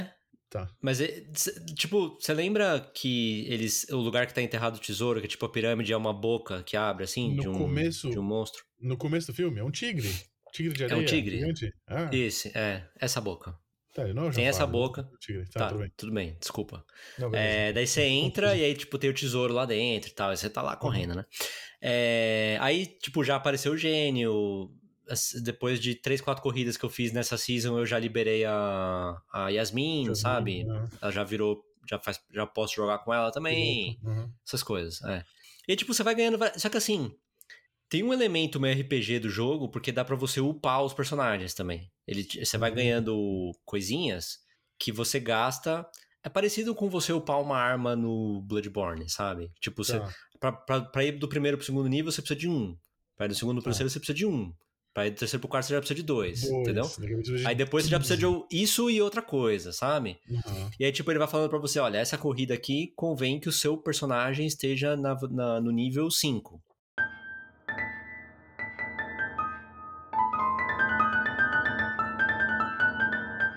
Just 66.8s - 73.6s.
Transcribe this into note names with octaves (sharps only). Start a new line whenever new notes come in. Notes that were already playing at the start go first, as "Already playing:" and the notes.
G6
A6
B6
B6
B6
A6
G6
D#6
A5
B5
D#6
C6
B6
A6
G6
F#6
D#6
F#6
A6
G6
F#6
A6
A6
E6
G6
A6
G6
F#6
E6
F#6
G6
A6
G6